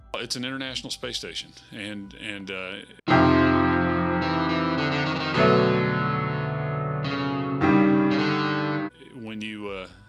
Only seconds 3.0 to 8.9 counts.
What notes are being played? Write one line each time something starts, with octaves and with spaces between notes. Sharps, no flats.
F2 C3 D#3 F3
E3
E3
D3
D3
D#3
E3
D#3
B2 D3 F#3 A3
C#3
G2 D#3 G3
C#3
D3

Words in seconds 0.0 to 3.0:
It's an international space station, and and uh,